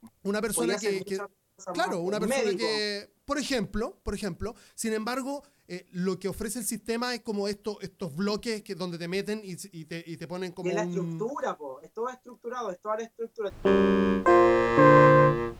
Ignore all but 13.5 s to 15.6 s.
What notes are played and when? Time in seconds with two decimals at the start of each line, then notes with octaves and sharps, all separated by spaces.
13.65 F#2 G3
14.26 A#2 F4 C5
14.77 D3 C5